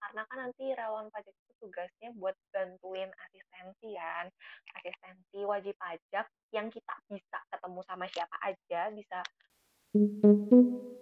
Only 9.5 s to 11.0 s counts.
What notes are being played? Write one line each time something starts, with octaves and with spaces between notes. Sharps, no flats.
G#3
G#3
B3